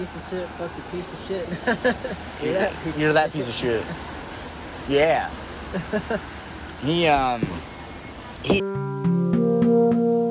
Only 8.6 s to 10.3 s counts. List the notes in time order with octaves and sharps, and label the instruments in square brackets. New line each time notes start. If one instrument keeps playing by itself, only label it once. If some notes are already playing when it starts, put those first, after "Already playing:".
Already playing: [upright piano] G3
[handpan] C#3
F3
A#3
A#3
A#3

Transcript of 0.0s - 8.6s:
piece of shit, fuck the piece of shit. You're that piece You're of that shit. piece of shit. Yeah. He um. He,